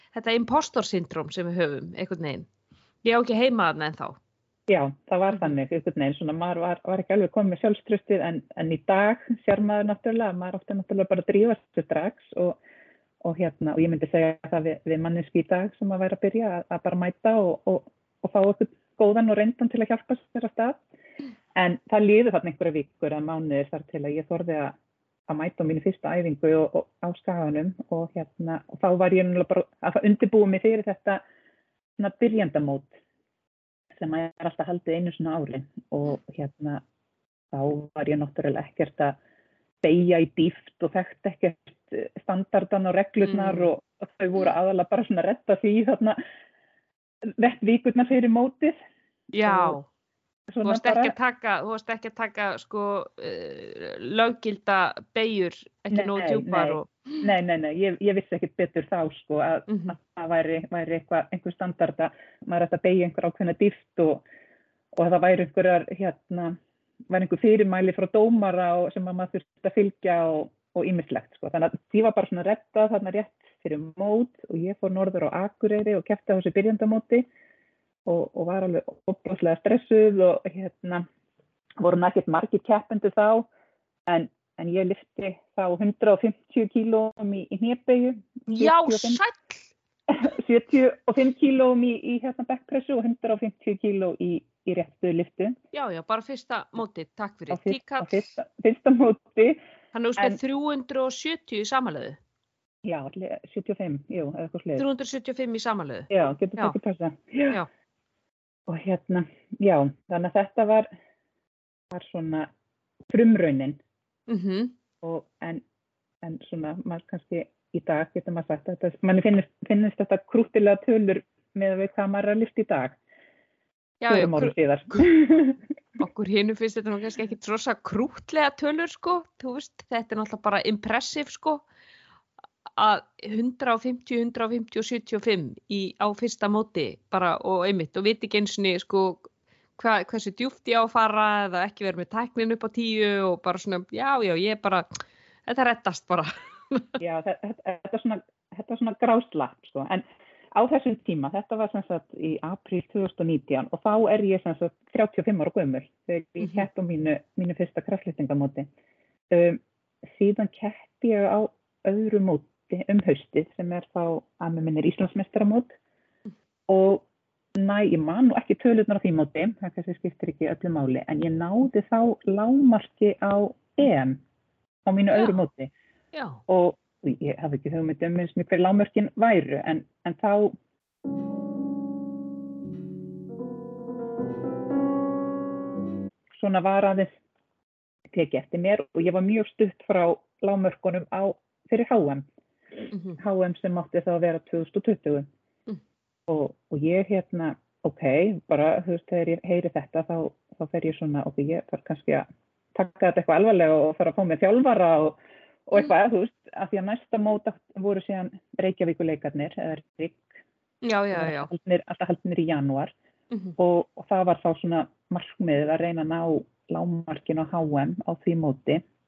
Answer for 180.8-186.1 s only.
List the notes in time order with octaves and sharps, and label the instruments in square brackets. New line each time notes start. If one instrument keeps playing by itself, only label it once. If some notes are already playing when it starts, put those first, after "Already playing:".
[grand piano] C#2 C#3 F#3 C#4
D4
C#4
F#2 D3 F#3
A#3
B3
A#3
B3
A#3
C2 B2 G3 B3
C4
C#4
G2 E3 G3